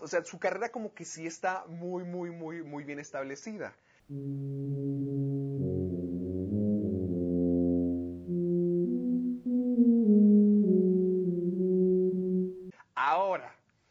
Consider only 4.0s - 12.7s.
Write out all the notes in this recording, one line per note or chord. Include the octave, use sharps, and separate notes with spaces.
C#3
C#3
C#3
F#2
F2
F#2
G#2
F#2
F2
F3
B3
B3
A#3
G#3
F#3
F3
F#3
F#3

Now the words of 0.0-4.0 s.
O sea, su carrera como que sí está muy, muy, muy, muy bien establecida.